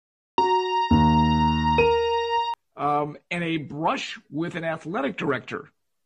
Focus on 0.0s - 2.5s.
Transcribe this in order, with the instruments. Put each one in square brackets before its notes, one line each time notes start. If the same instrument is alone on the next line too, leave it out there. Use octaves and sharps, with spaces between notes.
[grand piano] F#4 [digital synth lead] A#5
[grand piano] D#2
A#4 D#7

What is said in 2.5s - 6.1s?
um, and a brush with an athletic director.